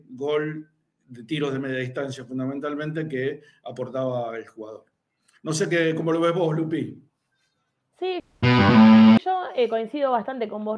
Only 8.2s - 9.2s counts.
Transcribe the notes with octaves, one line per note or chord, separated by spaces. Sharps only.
B2
G2
B2
A2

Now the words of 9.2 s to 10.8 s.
yo eh, coincido bastante con vos,